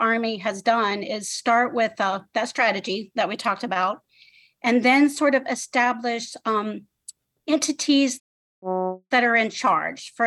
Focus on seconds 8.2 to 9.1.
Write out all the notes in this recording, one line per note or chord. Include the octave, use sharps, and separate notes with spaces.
F#3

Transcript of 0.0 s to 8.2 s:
Army has done is start with uh, that strategy that we talked about, and then sort of establish um, entities